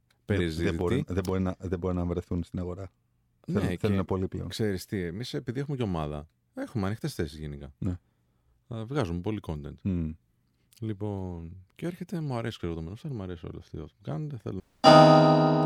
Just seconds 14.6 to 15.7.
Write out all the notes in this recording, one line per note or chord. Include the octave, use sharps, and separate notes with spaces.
E2 D#3 C4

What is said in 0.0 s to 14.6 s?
Περιζήτητη. Δεν, μπορεί, δεν, μπορεί να, δεν μπορεί να βρεθούν στην αγορά. Ναι, θέλουν, και θέλουν πολύ πλέον. Ξέρεις τι, εμείς επειδή έχουμε και ομάδα, έχουμε ανοιχτές θέσεις γενικά. Ναι. Α, Βγάζουμε πολύ content. Μμ. Λοιπόν, και έρχεται, μου αρέσει ξέρω, το Menofstyle, μου αρέσει όλο αυτό που κάνετε, θέλω